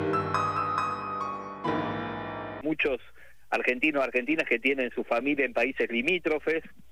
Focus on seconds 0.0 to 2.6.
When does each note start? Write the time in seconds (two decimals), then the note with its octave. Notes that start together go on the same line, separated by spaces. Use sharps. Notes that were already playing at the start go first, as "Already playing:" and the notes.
Already playing: G1 G2 D#3 G3
0.13 E6
0.34 D#6
0.56 E6
0.78 D#6
1.21 C#6
1.64 A#1 G#2 E3 A#3 B5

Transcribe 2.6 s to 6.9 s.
muchos argentinos, argentinas que tienen su familia en países limítrofes